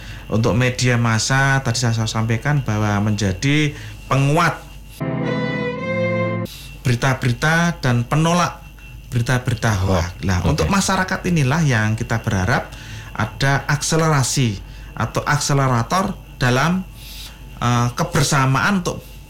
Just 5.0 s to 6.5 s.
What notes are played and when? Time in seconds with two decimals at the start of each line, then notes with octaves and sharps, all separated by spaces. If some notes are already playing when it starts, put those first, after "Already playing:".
Already playing: D2 C3 E3 G#3
5.24 B4
5.77 A2 F3 A3 C4 C5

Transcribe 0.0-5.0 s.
Untuk media massa tadi saya sampaikan bahwa menjadi penguat